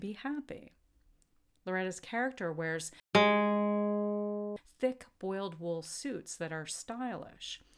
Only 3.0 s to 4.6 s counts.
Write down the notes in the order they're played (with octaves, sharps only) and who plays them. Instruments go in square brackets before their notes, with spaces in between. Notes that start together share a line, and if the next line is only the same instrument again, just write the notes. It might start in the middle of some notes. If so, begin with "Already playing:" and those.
[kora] G#3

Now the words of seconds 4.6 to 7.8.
thick boiled wool suits that are stylish.